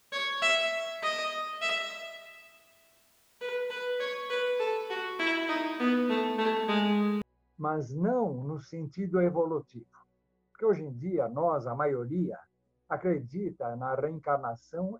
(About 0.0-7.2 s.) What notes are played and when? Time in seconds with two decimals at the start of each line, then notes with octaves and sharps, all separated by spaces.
0.12 C#5
0.42 E5
1.02 D#5
1.61 E5
3.41 B4
3.70 B4
4.00 C#5
4.30 B4
4.60 A4
4.90 F#4
5.19 E4
5.49 D#4
5.80 B3
6.09 A3
6.38 A3
6.68 G#3